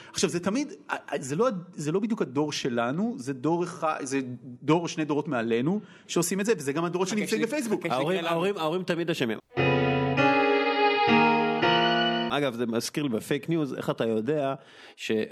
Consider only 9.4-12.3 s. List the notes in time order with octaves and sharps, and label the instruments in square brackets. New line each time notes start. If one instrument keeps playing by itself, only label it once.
[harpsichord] F2 C#3 [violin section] B3
[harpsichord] C#4 D4 [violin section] G#4 A#4
[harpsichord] D#3 A#3
[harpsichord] E3 F3 A#3 [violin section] F#6